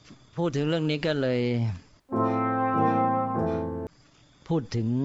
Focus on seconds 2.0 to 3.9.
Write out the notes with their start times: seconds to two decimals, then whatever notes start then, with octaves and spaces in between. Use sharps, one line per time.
2.12 A2 F3 A3 C4
2.73 A2 E3 G3 A#3
3.34 F2 E3 A3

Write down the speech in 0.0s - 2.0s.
พูดถึงเรื่องนี้ก็เลย